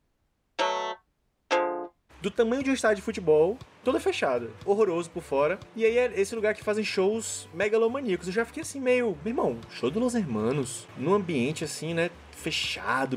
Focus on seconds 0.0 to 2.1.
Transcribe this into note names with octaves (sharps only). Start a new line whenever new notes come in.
B2 F#3 A3
D3 F3 G#3